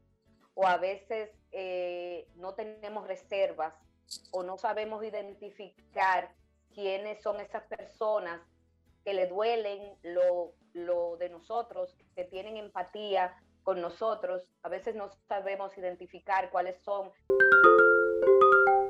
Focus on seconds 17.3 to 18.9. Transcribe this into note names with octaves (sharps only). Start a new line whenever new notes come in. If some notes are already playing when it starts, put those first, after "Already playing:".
Already playing: G4 C5
G6
F6
F4 A4 C5 D#6
F6
G4 C5
D#6
F6
G5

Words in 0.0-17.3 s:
o a veces no tenemos reservas o no sabemos identificar quiénes son esas personas que le duelen lo, lo de nosotros, que tienen empatía con nosotros. A veces no sabemos identificar cuáles son